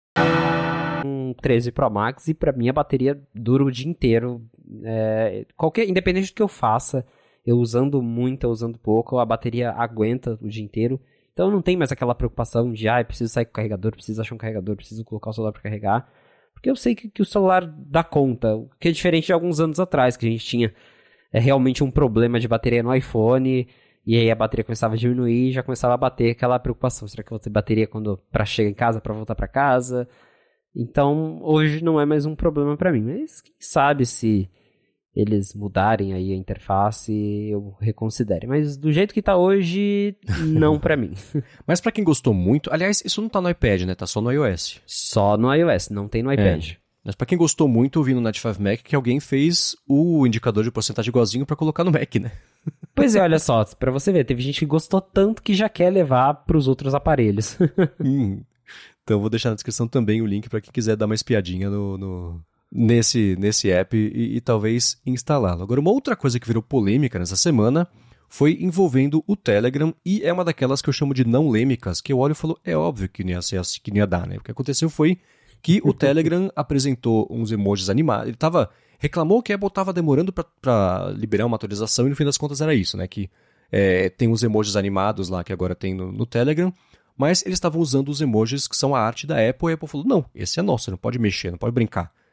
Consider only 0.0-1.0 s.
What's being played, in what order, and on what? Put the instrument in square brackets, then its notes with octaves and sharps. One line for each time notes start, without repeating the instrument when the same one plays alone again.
[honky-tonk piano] F#1 E2 D3 [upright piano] E3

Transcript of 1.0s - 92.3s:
um 13 Pro Max e para mim a bateria dura o dia inteiro. É, qualquer, independente do que eu faça, eu usando muito, ou usando pouco, a bateria aguenta o dia inteiro. Então não tem mais aquela preocupação de, ah, preciso sair com o carregador, preciso achar um carregador, preciso colocar o celular para carregar. Porque eu sei que, que, o celular dá conta, o que é diferente de alguns anos atrás, que a gente tinha é, realmente um problema de bateria no iPhone e aí a bateria começava a diminuir e já começava a bater aquela preocupação. Será que eu vou ter bateria quando para chegar em casa, para voltar para casa? Então, hoje não é mais um problema para mim. Mas quem sabe se eles mudarem aí a interface, eu reconsidere. Mas do jeito que tá hoje, não para mim. Mas para quem gostou muito, aliás, isso não tá no iPad, né? Tá só no iOS. Só no iOS, não tem no iPad. É. Mas para quem gostou muito, eu vi no Night 5 Mac que alguém fez o indicador de porcentagem igualzinho para colocar no Mac, né? Pois é, olha só, para você ver, teve gente que gostou tanto que já quer levar para os outros aparelhos. hum. Então vou deixar na descrição também o link para quem quiser dar uma espiadinha no, no nesse, nesse app e, e talvez instalá-lo. Agora, uma outra coisa que virou polêmica nessa semana foi envolvendo o Telegram e é uma daquelas que eu chamo de não lêmicas, que eu olho e falo, é óbvio que não ia ser assim, que não ia dar, né? O que aconteceu foi que o Telegram apresentou uns emojis animados. Ele tava. Reclamou que a Apple estava demorando para liberar uma atualização e no fim das contas era isso, né? Que é, tem os emojis animados lá que agora tem no, no Telegram, mas eles estavam usando os emojis que são a arte da Apple e a Apple falou: não, esse é nosso, você não pode mexer, não pode brincar.